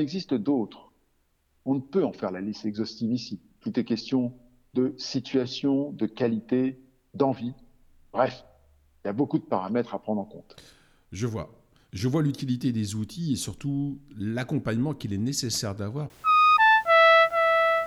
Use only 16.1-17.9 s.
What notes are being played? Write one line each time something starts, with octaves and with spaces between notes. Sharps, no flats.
D#6
A5
E5
E5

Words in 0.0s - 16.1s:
existe d'autres. On ne peut en faire la liste exhaustive ici. Tout est question de situation, de qualité, d'envie. Bref, il y a beaucoup de paramètres à prendre en compte. Je vois. Je vois l'utilité des outils et surtout l'accompagnement qu'il est nécessaire d'avoir